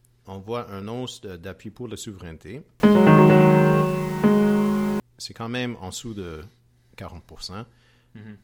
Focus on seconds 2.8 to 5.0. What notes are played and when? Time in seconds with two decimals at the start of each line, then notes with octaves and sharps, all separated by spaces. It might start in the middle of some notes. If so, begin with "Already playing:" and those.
2.83 G#3
2.95 F#3
3.07 D#3
3.18 F#3
3.30 F#3
4.24 G#3